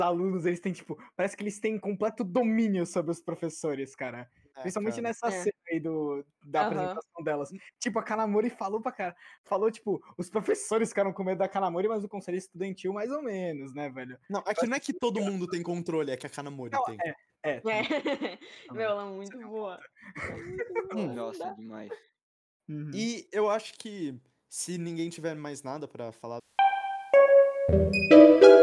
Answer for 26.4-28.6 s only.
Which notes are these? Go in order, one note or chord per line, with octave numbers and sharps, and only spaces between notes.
G5
C#5
E2 G3
D#7
D#4 E4 B4 D5 D#5
G4 B4 E5 G#5 F6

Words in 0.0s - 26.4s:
alunos, eles têm, tipo, parece que eles têm completo domínio sobre os professores, cara. É, Principalmente cara. nessa É. cena aí do, da Aham. apresentação delas. Tipo, a Kanamori falou pra cara. Falou, tipo, os professores ficaram com medo da Kanamori, mas o conselho estudantil, mais ou menos, né, velho? Não, é que não é que todo mundo tem controle, é que a Kanamori Não, tem. É, É. também. Meu, ela é muito boa. Ela é muito boa, não Nossa, demais. Uhum. E eu acho que se ninguém tiver mais nada pra falar